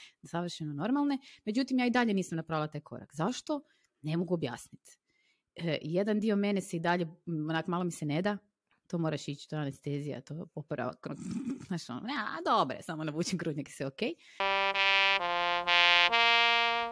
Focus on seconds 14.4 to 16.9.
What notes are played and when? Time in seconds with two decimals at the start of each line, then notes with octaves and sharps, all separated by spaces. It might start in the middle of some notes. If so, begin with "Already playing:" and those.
Already playing: G3
14.75 G3
15.20 F3
15.66 F3
16.10 A#3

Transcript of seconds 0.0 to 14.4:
savršeno normalne. Međutim, ja i dalje nisam napravila taj korak. Zašto? Ne mogu objasniti. E, jedan dio mene se i dalje, onak malo mi se ne da, to moraš ići, to je anestezija, to popravak, znaš, ono, a, dobre, samo navučem grudnjak i sve ok.